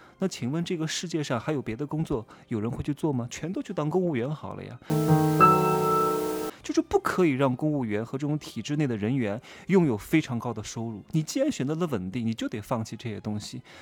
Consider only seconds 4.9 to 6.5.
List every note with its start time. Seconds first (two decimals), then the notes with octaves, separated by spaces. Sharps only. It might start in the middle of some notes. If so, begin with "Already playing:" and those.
Already playing: D#3 A3
5.08 D#3
5.39 F#3 E6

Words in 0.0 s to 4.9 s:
那请问这个世界上还有别的工作有人会去做吗？全都去当公务员好了呀！